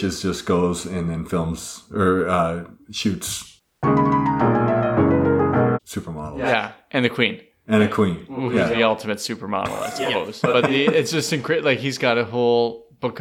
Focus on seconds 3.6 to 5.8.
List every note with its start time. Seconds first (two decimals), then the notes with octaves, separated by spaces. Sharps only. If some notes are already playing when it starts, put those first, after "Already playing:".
3.83 D#2 C#3 G#3 C#6
3.97 B5
4.05 C#6
4.12 B5
4.26 A#5
4.39 B1 A#2 G#3 A#5
4.55 G#5
4.68 E5
4.83 D#5
4.96 F#1 F#2 E3 G#3 C#5
5.11 B4
5.25 A#4
5.39 G#4
5.53 B1 B2 G#3 A#4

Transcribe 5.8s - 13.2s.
supermodels Yeah. And the Queen. and a queen. who's Yeah. the ultimate supermodel, I suppose. But the, it's just incredible. Like he's got a whole book